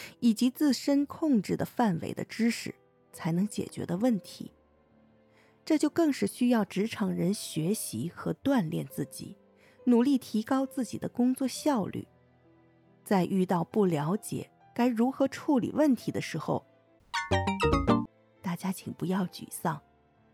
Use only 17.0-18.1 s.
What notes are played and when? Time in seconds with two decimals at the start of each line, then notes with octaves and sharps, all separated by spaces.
17.14 A#5 C#6 F#6 A6 C7
17.31 F#2 D5 G5 A#5 A#6
17.47 G3 A#5 D7
17.60 D2 A#4 A#5 D#6 E7
17.72 A1 E2 C#4 D#6 C7
17.88 A#2 G3 A#3 D4 A5 C6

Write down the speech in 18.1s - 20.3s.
大家请不要沮丧，